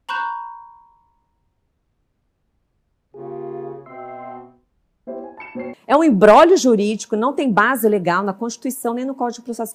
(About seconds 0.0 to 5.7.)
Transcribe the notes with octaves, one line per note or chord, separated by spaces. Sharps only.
A#5 B5 C#6 F#6 G6 E7
C#3 A#3 F4 G4 G#4
B2 C4 E5 C6
B3 C4 E4 G4 C5 C#5
G#5
A5 B5 C#7 E7
B2 C4 C5 C#5 C7